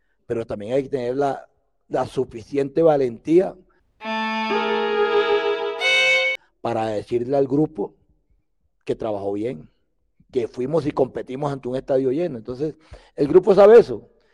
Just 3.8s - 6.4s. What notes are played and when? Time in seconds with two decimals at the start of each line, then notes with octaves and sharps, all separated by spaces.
4.02 A3
4.50 G#4 A#4
5.06 E4
5.79 C5 F#5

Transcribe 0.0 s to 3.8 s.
Pero también hay que tener la, suficiente valentía